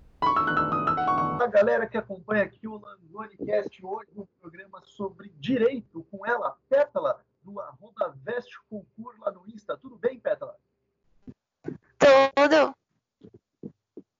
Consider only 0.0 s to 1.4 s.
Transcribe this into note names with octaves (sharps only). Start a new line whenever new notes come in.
B5
C#6
E6
F#6
E6
D#6
E6
F#5
C#6
C#6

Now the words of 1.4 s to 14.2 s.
Fala galera que acompanha aqui o LangoneCast hoje, um programa sobre direito com ela, Pétala, do arroba Veste Concur lá no Insta. Tudo bem, Pétala? Tudo.